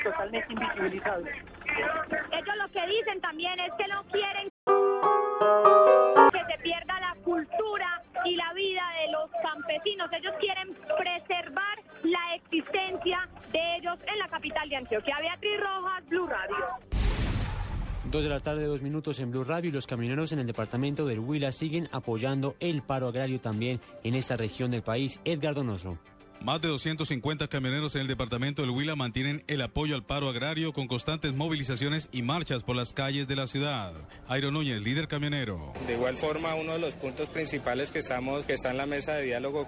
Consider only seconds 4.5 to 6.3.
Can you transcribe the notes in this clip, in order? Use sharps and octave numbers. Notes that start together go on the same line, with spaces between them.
B3 G4
G#4 G#5 C#6
G#3
G4 D#5 D6 D#6
B3 C5 C#5
C#4 G4 A4 A#4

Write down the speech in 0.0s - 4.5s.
totalmente invisibilizados. Ellos lo que dicen también es que no quieren